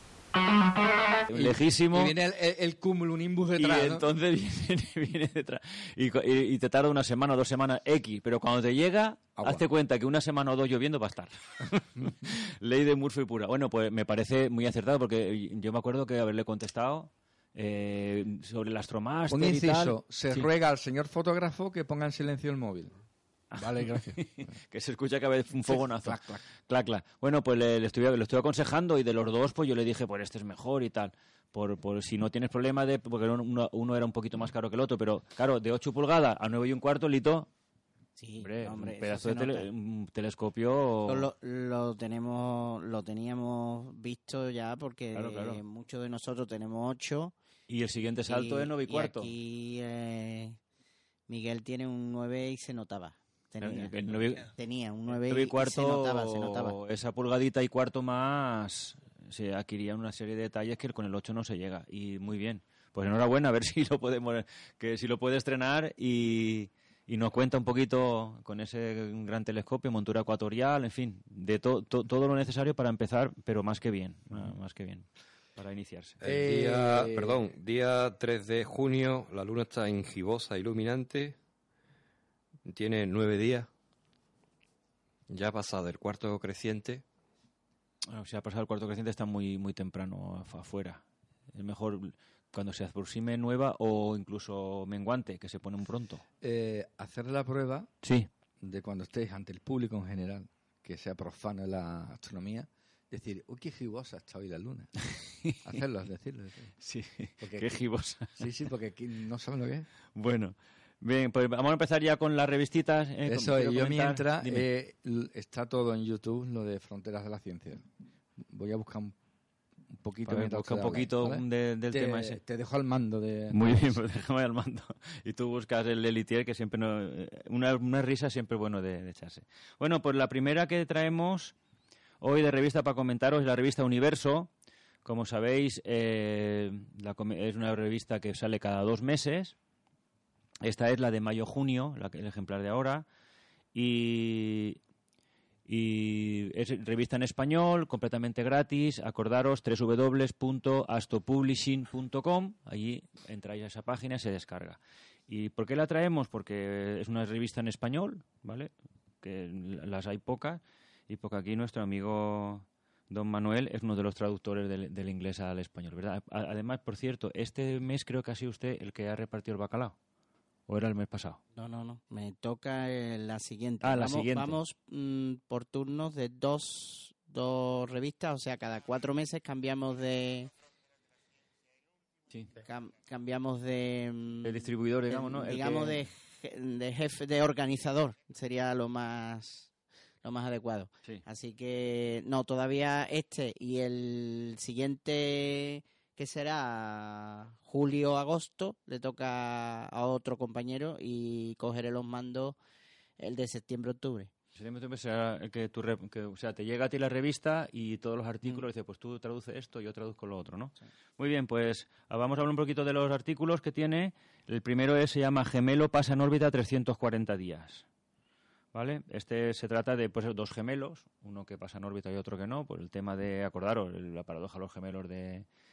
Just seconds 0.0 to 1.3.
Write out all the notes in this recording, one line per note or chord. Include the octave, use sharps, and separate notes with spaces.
F#3
G#3
F#3
G#3
A3
G#3
A3
G#3
A3